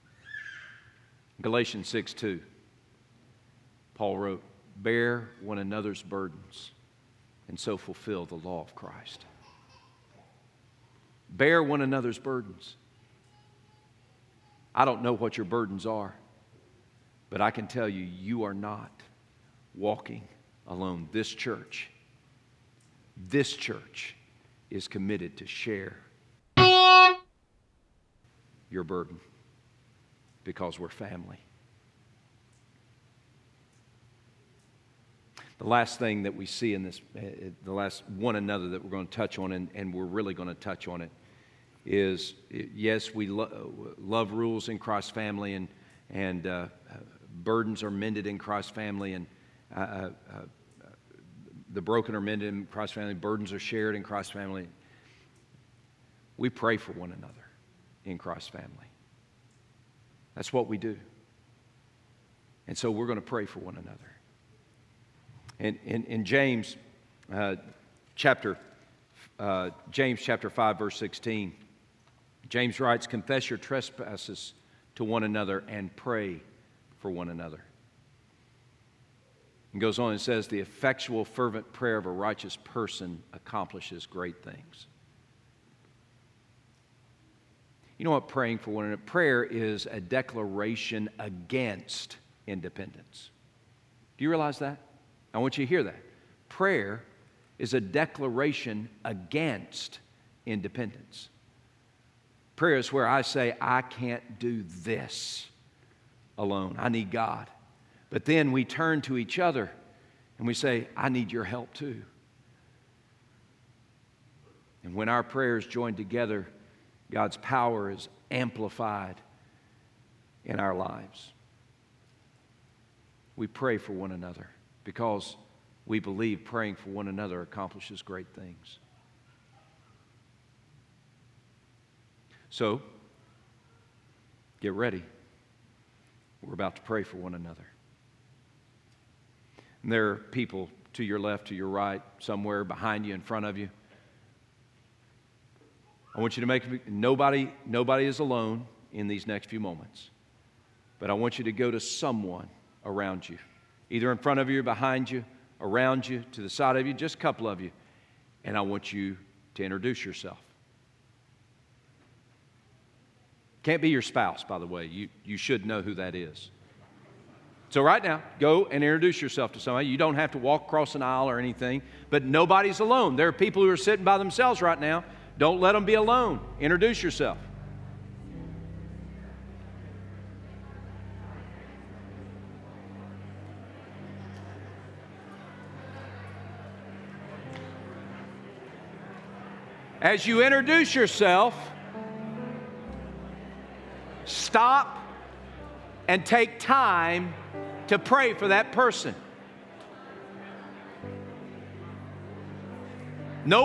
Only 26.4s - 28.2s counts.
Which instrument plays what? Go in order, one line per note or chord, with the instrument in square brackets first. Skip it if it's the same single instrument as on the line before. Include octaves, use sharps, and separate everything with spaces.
[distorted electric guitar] F#4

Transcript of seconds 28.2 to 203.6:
your burden because we're family. The last thing that we see in this, uh, the last one another that we're going to touch on, and, and we're really going to touch on it, is yes, we lo- love rules in Christ's family, and, and uh, burdens are mended in Christ's family, and uh, uh, uh, the broken are mended in Christ's family, burdens are shared in Christ's family. We pray for one another in Christ's family. That's what we do. And so we're going to pray for one another. In, in, in James uh, chapter, uh, James chapter 5, verse 16, James writes, Confess your trespasses to one another and pray for one another. And goes on and says, The effectual, fervent prayer of a righteous person accomplishes great things. You know what praying for one another? Prayer is a declaration against independence. Do you realize that? I want you to hear that. Prayer is a declaration against independence. Prayer is where I say, I can't do this alone. I need God. But then we turn to each other and we say, I need your help too. And when our prayers join together, God's power is amplified in our lives. We pray for one another because we believe praying for one another accomplishes great things. So, get ready. We're about to pray for one another. And there are people to your left, to your right, somewhere behind you, in front of you. I want you to make nobody nobody is alone in these next few moments. But I want you to go to someone around you either in front of you, behind you, around you, to the side of you, just a couple of you. And I want you to introduce yourself. Can't be your spouse, by the way. You, you should know who that is. So, right now, go and introduce yourself to somebody. You don't have to walk across an aisle or anything, but nobody's alone. There are people who are sitting by themselves right now. Don't let them be alone. Introduce yourself. As you introduce yourself, stop and take time to pray for that person. No